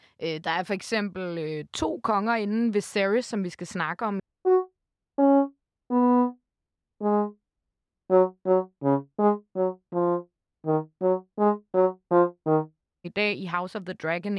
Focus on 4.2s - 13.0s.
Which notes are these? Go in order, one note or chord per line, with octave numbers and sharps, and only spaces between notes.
F#4
C#4
B3
G#3
F#3
F#3
C#3
G#3
F#3
F3
D#3
F#3
G#3
F#3
F3
D#3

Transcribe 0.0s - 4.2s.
Øh, der er for eksempel øh, to konger inden Viserys, som vi skal snakke om